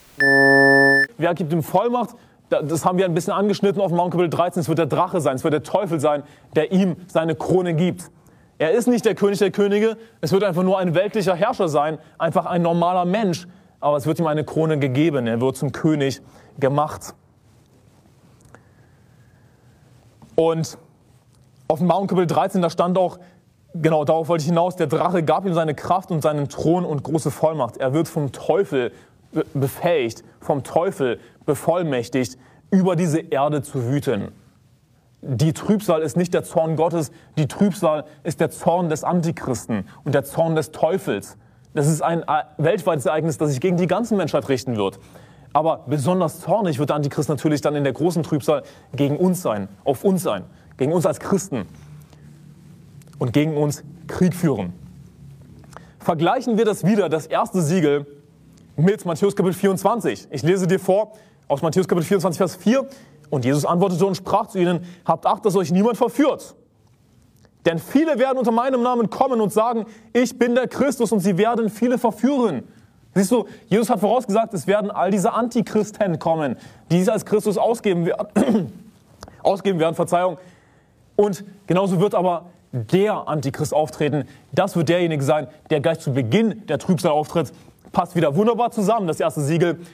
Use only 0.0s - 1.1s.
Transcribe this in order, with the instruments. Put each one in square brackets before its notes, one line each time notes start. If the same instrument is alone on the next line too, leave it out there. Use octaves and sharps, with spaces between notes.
[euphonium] C#3 [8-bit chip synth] A6